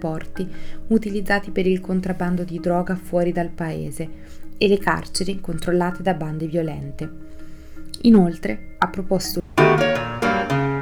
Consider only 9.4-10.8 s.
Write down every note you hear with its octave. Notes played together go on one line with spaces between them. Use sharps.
D#3 A3 B3 F#4 G4
A#3 C#5
A#2
G2 F#3 G3 A#3
C#3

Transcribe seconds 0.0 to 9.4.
porti utilizzati per il contrabbando di droga fuori dal paese e le carceri controllate da bande violente. Inoltre ha proposto